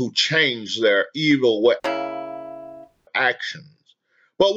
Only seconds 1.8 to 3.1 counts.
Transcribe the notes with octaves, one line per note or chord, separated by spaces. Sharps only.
C#3 A#3 E4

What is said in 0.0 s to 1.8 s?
who change their evil